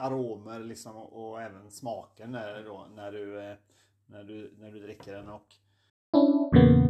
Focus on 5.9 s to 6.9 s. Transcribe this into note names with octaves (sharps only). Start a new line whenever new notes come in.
C#4 D4 E4
E2 A#2 C#3 A#3 B3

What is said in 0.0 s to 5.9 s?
aromer liksom och, även smaken när, då, när, du, eh, när, du, när du dricker den. Och